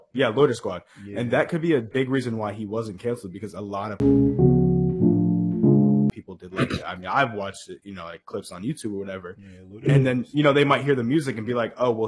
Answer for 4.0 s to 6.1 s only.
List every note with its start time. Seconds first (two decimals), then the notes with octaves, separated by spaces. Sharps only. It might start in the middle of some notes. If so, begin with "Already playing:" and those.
Already playing: C#2 B2 G#3 C#4 G#4
4.38 D2 C#3 F3 B3 F#4
5.00 A2 F3 A3 D4 F4
5.63 C#3 G#3 D4 F4